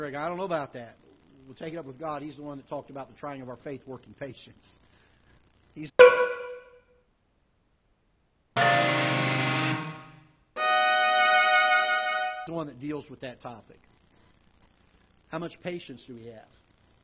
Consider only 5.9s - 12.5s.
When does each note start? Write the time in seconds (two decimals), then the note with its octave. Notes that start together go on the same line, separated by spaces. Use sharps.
5.99 B4 C#6 F6 D7
8.57 C3 D#3 D5 F5
10.59 D#5 F#5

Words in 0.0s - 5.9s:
Greg, I don't know about that. We'll take it up with God. He's the one that talked about the trying of our faith working patience. He's